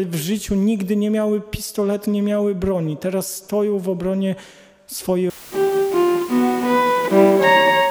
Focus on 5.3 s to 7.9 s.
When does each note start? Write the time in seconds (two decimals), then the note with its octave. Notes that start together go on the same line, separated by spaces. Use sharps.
5.53 G4
5.92 F4
6.30 B3 F#4
6.66 B4
7.11 G3 E4
7.40 C#5 A#5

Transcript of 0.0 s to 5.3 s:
w życiu nigdy nie miały pistoletu, nie miały broni. Teraz stoją w obronie swojej